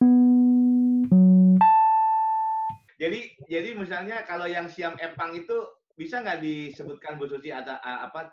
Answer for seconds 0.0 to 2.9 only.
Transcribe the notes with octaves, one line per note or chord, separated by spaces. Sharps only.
B3
F#3
A5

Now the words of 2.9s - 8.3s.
Jadi jadi misalnya kalau yang siam epang itu bisa nggak disebutkan Bu Suci ada apa